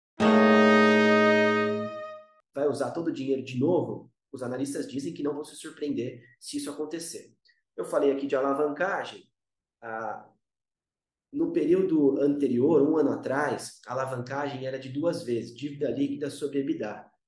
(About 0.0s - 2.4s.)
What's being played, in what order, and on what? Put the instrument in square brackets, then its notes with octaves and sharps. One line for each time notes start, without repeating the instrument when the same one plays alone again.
[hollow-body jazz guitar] A2 A3 A#3 [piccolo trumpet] D#4 [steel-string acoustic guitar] G#4 C#5 [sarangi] D#5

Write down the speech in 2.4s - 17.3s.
Vai usar todo o dinheiro de novo? Os analistas dizem que não vão se surpreender se isso acontecer. Eu falei aqui de alavancagem. A no período anterior, um ano atrás, a alavancagem era de duas vezes, dívida líquida sobre EBITDA.